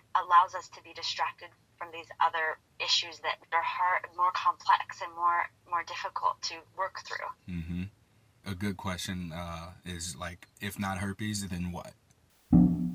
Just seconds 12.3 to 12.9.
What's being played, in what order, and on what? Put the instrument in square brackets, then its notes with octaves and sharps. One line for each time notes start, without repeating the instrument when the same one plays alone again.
[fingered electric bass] F3 B3 D4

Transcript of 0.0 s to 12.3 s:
allows us to be distracted from these other issues that are hard, more complex and more more difficult to work through. Mm-hmm. A good question uh, is like, if not herpes, then what?